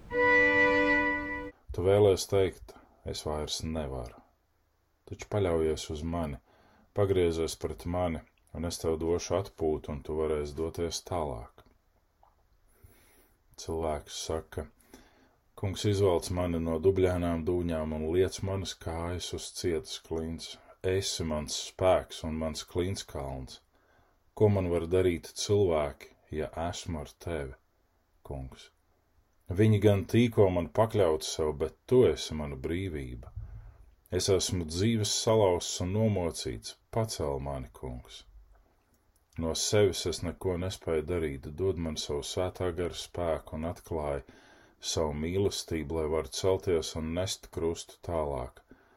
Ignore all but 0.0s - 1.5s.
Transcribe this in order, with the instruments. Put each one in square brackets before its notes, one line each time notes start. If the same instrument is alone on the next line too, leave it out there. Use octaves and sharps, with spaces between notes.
[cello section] D4 B4